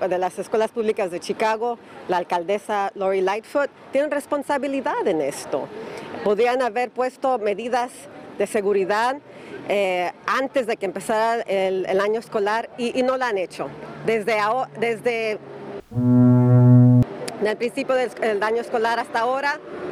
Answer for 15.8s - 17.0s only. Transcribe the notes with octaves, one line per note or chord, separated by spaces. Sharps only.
B2